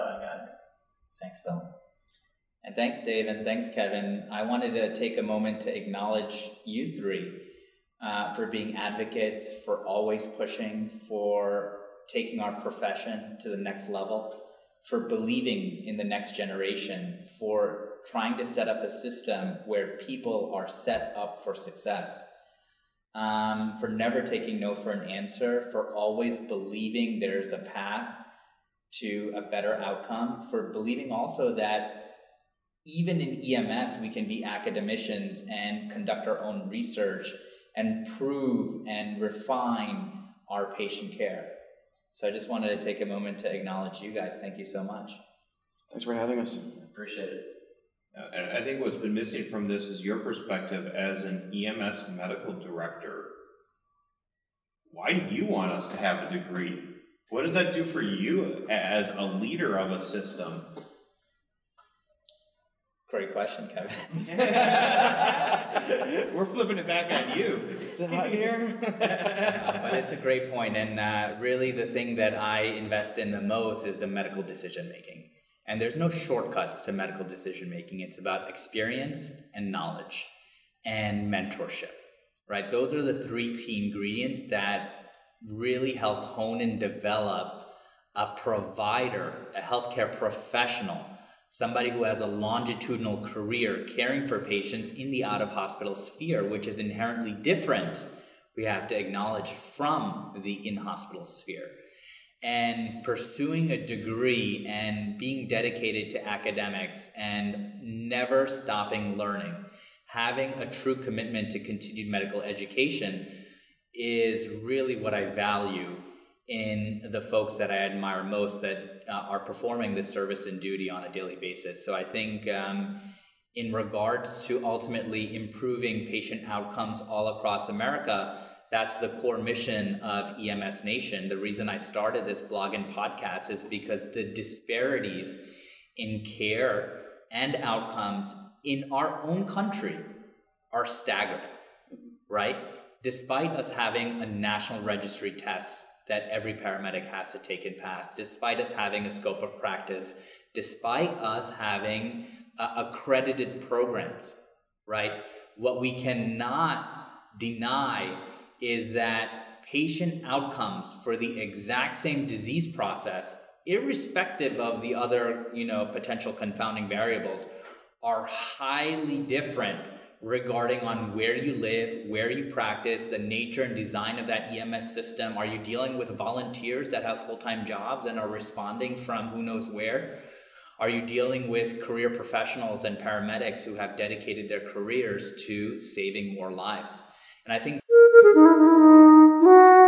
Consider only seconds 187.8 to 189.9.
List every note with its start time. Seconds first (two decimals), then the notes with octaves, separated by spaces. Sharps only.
187.90 A#4
188.12 A#4
188.23 G#4
188.35 D#4
188.45 E4
188.57 D#4
188.67 E4
188.78 D#4
189.40 E4
189.46 F#4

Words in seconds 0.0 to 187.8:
I got it. Thanks, Phil. And thanks, Dave, and thanks, Kevin. I wanted to take a moment to acknowledge you three uh, for being advocates, for always pushing, for taking our profession to the next level, for believing in the next generation, for trying to set up a system where people are set up for success. Um, for never taking no for an answer, for always believing there's a path to a better outcome, for believing also that even in EMS, we can be academicians and conduct our own research and prove and refine our patient care. So I just wanted to take a moment to acknowledge you guys. Thank you so much. Thanks for having us. Appreciate it. Uh, And I think what's been missing from this is your perspective as an EMS medical director. Why do you want us to have a degree? What does that do for you as a leader of a system? Great question, Kevin. We're flipping it back on you. Is it hot in here? but it's a great point, and uh, really the thing that I invest in the most is the medical decision making. And there's no shortcuts to medical decision making. It's about experience and knowledge and mentorship, right? Those are the three key ingredients that really help hone and develop a provider, a healthcare professional, somebody who has a longitudinal career caring for patients in the out of hospital sphere, which is inherently different, we have to acknowledge, from the in hospital sphere. And pursuing a degree and being dedicated to academics and never stopping learning, having a true commitment to continued medical education is really what I value in the folks that I admire most that uh, are performing this service and duty on a daily basis. So I think, um, in regards to ultimately improving patient outcomes all across America, that's the core mission of EMS Nation. The reason I started this blog and podcast is because the disparities in care and outcomes in our own country are staggering, right? Despite us having a national registry test that every paramedic has to take and pass, despite us having a scope of practice, despite us having uh, accredited programs, right? What we cannot deny is that patient outcomes for the exact same disease process, irrespective of the other, you know, potential confounding variables, are highly different regarding on where you live, where you practice, the nature and design of that EMS system. Are you dealing with volunteers that have full-time jobs and are responding from who knows where? Are you dealing with career professionals and paramedics who have dedicated their careers to saving more lives? And I think